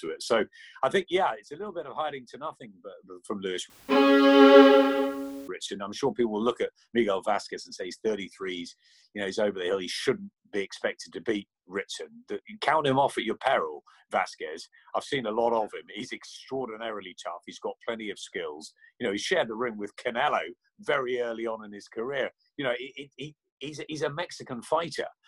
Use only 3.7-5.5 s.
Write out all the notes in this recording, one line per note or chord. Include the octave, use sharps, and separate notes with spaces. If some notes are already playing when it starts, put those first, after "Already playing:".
C#4 G#4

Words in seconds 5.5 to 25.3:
Ritson. I'm sure people will look at Miguel Vasquez and say he's 33s, you know he's over the hill, he shouldn't be expected to beat Ritson. Count him off at your peril, Vasquez. I've seen a lot of him. He's extraordinarily tough. He's got plenty of skills. You know, he shared the ring with Canelo very early on in his career. You know, he, he, he's a, he's a Mexican fighter.